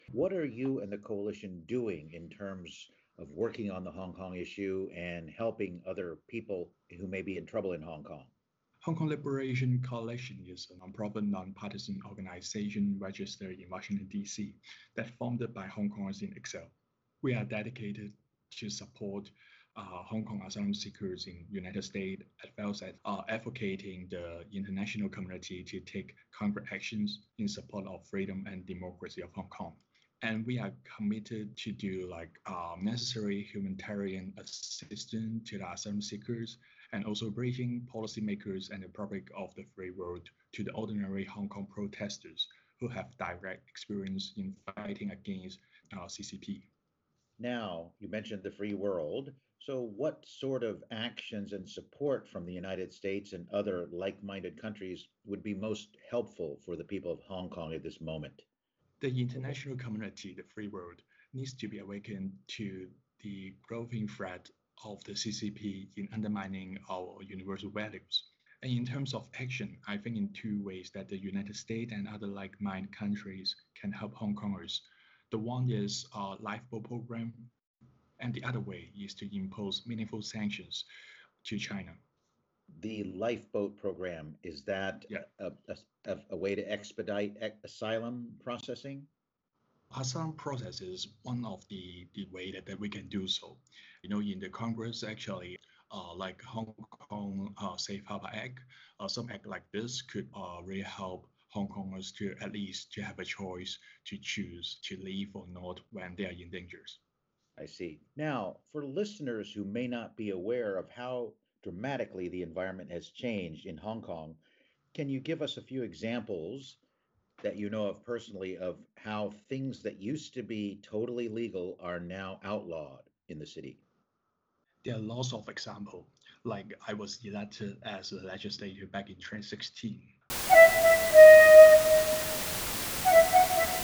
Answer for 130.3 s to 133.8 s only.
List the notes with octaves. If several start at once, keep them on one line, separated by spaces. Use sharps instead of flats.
F#5
E5
E5
D#5
F#5
E5
F#5
E5